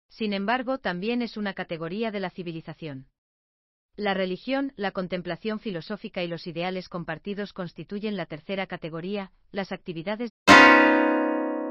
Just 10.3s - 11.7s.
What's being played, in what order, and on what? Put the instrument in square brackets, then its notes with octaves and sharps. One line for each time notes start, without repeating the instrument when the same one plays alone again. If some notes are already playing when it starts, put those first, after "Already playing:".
[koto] B3 C#4 D#4 F4 C5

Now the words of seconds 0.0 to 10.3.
Sin embargo, también es una categoría de la civilización. La religión, la contemplación filosófica y los ideales compartidos constituyen la tercera categoría, las actividades